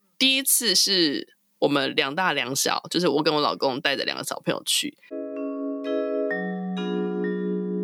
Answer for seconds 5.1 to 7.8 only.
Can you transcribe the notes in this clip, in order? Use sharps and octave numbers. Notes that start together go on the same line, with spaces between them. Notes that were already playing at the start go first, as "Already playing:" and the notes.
Already playing: C#4 E4 G#4 B4 D#5
C#4
E4 G#4 B4 D#5
F#3
B3 D4 F4 G#4
F#3